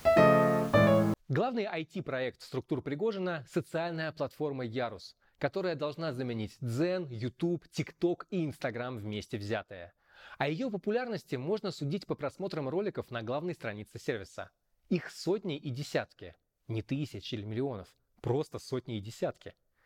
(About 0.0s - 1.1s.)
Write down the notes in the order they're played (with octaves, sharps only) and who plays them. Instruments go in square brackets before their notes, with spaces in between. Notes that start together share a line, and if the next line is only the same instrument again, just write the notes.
[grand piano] E5
C#3 F3 A3 D#5
A2 E3 G#3 D5
C#5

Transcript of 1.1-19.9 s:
Главный IT-проект структур Пригожина– социальная платформа Ярус, которая должна заменить Дзен, YouTube, TikTok и Instagram вместе взятые. О ее популярности можно судить по просмотрам роликов на главной странице сервиса. Их сотни и десятки. Не тысячи или миллионов. Просто сотни и десятки.